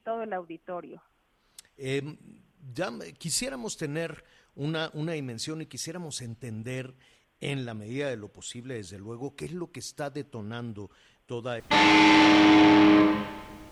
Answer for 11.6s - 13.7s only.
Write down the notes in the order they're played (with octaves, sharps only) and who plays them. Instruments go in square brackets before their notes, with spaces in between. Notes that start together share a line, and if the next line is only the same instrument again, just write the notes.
[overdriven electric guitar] G#2 D4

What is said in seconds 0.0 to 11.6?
todo el auditorio. Em, ya quisiéramos tener una, una dimensión y quisiéramos entender en la medida de lo posible, desde luego, qué es lo que está detonando toda